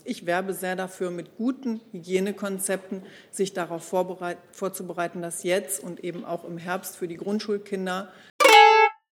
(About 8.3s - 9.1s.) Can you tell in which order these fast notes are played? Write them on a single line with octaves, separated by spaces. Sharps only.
D5 C#5 A4 G#4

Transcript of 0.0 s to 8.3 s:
Ich werbe sehr dafür, mit guten Hygienekonzepten sich darauf vorzubereiten, dass jetzt und eben auch im Herbst für die Grundschulkinder